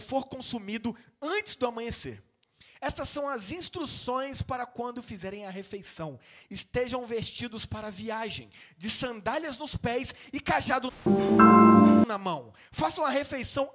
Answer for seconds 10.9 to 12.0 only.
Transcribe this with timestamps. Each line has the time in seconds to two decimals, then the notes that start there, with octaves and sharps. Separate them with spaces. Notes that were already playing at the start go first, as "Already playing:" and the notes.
11.06 G3
11.28 A2
11.39 C6 E6
11.51 A2
11.73 G2